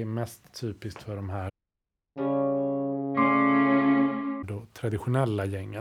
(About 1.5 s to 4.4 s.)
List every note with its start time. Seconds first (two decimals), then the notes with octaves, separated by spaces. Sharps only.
2.18 C#3 G3 C#4 C#5
3.17 D3 A3 C#4 F4 C6 D6 C7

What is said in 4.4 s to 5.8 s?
då traditionella gängen.